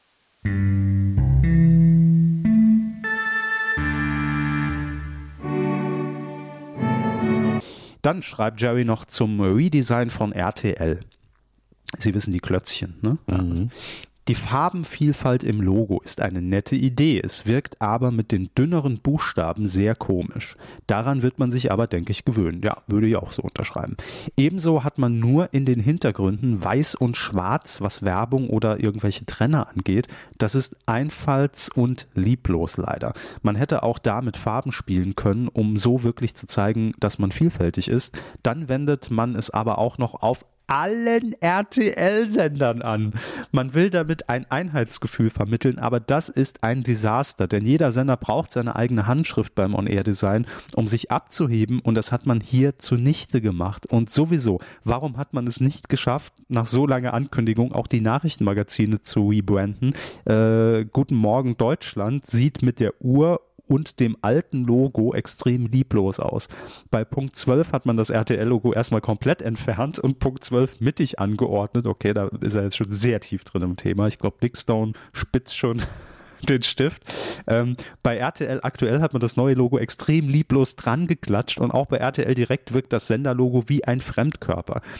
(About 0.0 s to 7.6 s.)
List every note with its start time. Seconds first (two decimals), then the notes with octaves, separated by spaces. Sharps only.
0.45 G2
1.17 C2
1.43 E3
2.45 A3
3.04 A4
3.77 D2
5.41 D3 G3 A#3 D4 F#4
6.17 D4
6.77 E2 A2 C3 F#3 A#3 A4
7.17 A2 D3 F#4 D#5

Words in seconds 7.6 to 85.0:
Dann schreibt Jerry noch zum Redesign von RTL. Sie wissen die Klötzchen, ne? Mhm. Die Farbenvielfalt im Logo ist eine nette Idee, es wirkt aber mit den dünneren Buchstaben sehr komisch. Daran wird man sich aber, denke ich, gewöhnen. Ja, würde ich auch so unterschreiben. Ebenso hat man nur in den Hintergründen weiß und schwarz, was Werbung oder irgendwelche Trenner angeht. Das ist einfalls- und lieblos leider. Man hätte auch da mit Farben spielen können, um so wirklich zu zeigen, dass man vielfältig ist. Dann wendet man es aber auch noch auf allen RTL-Sendern an. Man will damit ein Einheitsgefühl vermitteln, aber das ist ein Desaster, denn jeder Sender braucht seine eigene Handschrift beim On-Air-Design, um sich abzuheben und das hat man hier zunichte gemacht. Und sowieso, warum hat man es nicht geschafft, nach so langer Ankündigung auch die Nachrichtenmagazine zu rebranden? Äh, Guten Morgen Deutschland sieht mit der Uhr und dem alten Logo extrem lieblos aus. Bei Punkt 12 hat man das RTL-Logo erstmal komplett entfernt und Punkt 12 mittig angeordnet. Okay, da ist er jetzt schon sehr tief drin im Thema. Ich glaube, Dickstone spitzt schon den Stift. Ähm, bei RTL aktuell hat man das neue Logo extrem lieblos dran geklatscht und auch bei RTL direkt wirkt das Senderlogo wie ein Fremdkörper.